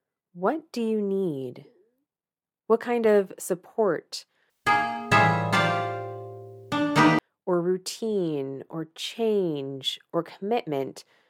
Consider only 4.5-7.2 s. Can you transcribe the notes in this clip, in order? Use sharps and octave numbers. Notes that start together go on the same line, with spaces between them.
A#3 G#4
A2 E3 G3 F4 G#4 E5
F4 G4 C5 D5 F5
D4
A3 A#3 D#4 G4 B4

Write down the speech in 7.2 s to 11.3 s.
or routine or change or commitment